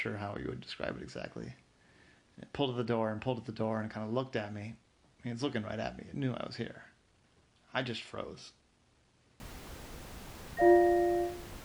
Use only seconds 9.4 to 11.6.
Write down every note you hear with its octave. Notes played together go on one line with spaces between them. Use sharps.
F4 D5 F5 A#6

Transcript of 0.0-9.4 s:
sure how you would describe it exactly. It pulled at the door and pulled at the door and kind of looked at me. I mean, it's looking right at me. It knew I was here. I just froze.